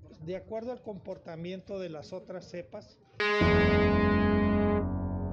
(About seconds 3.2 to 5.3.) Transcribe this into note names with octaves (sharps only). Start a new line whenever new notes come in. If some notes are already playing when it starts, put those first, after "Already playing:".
Already playing: G#3
F#1 E2 C#3 E3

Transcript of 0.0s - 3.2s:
de acuerdo al comportamiento de las otras cepas,